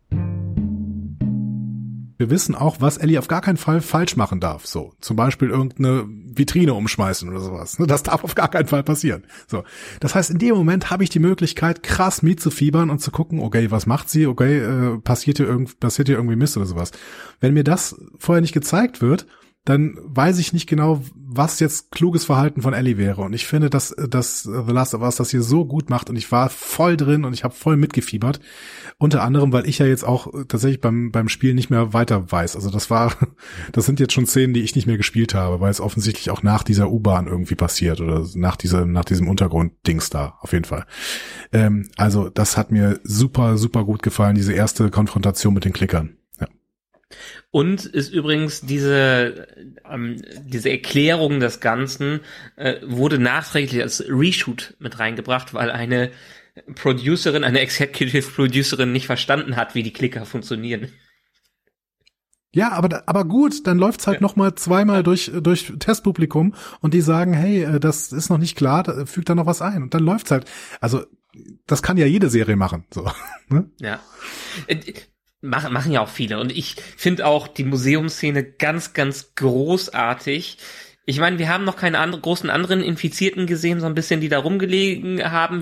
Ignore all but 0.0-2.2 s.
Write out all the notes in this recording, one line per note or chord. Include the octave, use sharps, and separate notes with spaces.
G2 D3 E3 F3
F2 D3 G#3 A3
B2 G#3 C#4